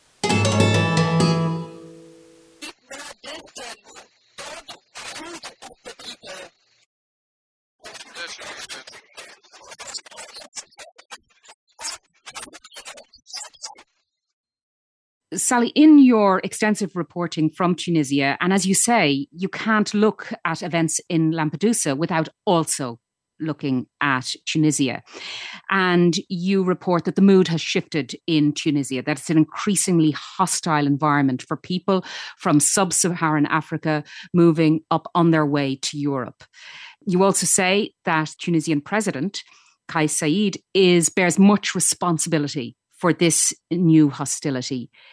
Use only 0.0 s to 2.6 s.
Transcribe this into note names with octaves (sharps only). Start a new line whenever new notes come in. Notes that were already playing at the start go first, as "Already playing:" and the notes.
G#4
G#2 A4
C#5
G#2
A4
E3
E3
G#4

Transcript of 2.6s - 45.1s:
Sally, in your extensive reporting from Tunisia, and as you say, you can't look at events in Lampedusa without also looking at Tunisia. And you report that the mood has shifted in Tunisia, that it's an increasingly hostile environment for people from sub Saharan Africa moving up on their way to Europe. You also say that Tunisian President Kais Saied is bears much responsibility for this new hostility.